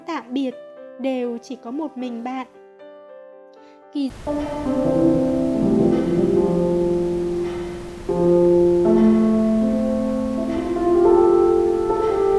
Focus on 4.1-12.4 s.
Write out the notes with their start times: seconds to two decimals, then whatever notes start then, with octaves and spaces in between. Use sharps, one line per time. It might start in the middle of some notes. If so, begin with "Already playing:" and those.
4.27 D4
4.46 D4
4.65 C4
4.84 E3
5.03 E3
5.54 A3
5.62 G3
5.71 F3
5.79 E3
5.98 F3
6.17 G3
6.36 F3
8.09 F3
8.85 A3
9.61 C4
10.37 E4
10.56 F4
10.76 F4
10.94 G4
11.05 A4
11.15 G4
11.89 A4
12.09 G4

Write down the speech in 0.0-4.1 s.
tạm biệt đều chỉ có một mình bạn. Kỳ